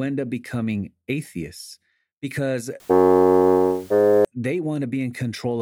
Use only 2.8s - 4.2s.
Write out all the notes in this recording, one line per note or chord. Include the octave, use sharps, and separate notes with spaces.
F#2
G#2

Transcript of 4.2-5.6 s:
they want to be in control